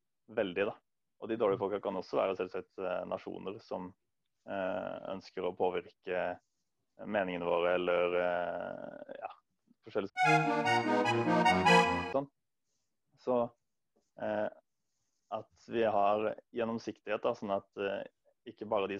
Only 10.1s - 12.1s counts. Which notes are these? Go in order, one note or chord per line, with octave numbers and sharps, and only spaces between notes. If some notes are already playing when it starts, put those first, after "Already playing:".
F#5
D#3 F5 G#5
A#3 D4
A#2 F#5 A#5
G#3 B3 D#4
A#2 G#5 B5
F3 A#3 D#4
F#2 F#5 A#5
F3 A#3 G#5 B5
F2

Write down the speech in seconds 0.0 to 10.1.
veldig. da. Og de dårlige folka kan også være selvsagt eh, nasjoner som Eh, ønsker å påvirke meningene våre eller eh, ja, forskjellig